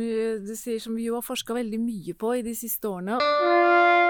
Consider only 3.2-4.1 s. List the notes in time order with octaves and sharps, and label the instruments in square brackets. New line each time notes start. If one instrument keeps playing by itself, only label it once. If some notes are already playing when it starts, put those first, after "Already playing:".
Already playing: [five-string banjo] D4
[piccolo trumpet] F4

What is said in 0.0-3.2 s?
vi, du sier, som vi jo har forska veldig mye på i de siste årene.